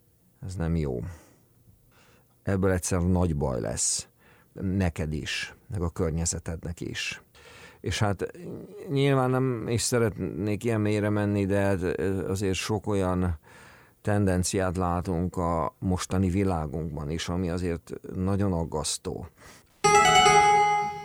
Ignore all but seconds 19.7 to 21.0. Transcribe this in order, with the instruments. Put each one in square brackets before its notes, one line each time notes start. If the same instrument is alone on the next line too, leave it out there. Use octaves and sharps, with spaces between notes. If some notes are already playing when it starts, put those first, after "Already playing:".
[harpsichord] G#4
E5
F#5
F#5
G#4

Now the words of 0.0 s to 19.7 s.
Ez nem jó. Ebből egyszer nagy baj lesz. Neked is, meg a környezetednek is. És hát nyilván nem is szeretnék ilyen mélyre menni, de azért sok olyan tendenciát látunk a mostani világunkban is, ami azért nagyon aggasztó.